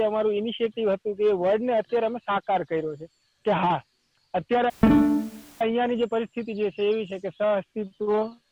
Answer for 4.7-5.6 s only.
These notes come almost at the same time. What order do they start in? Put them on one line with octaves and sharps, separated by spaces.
A3 C#4 D4